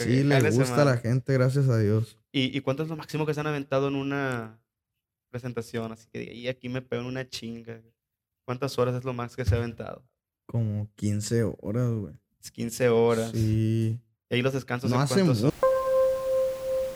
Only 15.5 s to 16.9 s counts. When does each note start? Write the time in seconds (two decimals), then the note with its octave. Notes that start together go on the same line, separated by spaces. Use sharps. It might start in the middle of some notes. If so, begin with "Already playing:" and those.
15.63 C5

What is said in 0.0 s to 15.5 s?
Sí, le gusta a la gente, gracias a Dios. ¿Y, y cuánto es lo máximo que se han aventado en una presentación? Así que y aquí me pego en una chinga. ¿Cuántas horas es lo más que se ha aventado? Como 15 horas, güey. Es 15 horas. Sí. Y ahí los descansos No ¿en hace son?